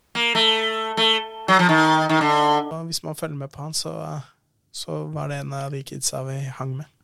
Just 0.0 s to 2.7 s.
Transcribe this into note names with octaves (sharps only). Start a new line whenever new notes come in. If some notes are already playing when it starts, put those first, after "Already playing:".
A#3
A3
A3
F#3
F3
D#3
D#3
D3